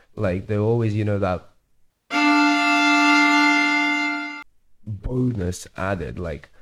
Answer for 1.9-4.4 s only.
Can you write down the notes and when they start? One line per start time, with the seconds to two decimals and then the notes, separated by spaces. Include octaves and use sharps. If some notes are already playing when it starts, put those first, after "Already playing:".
2.11 D4 F5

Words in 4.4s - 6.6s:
bonus added like.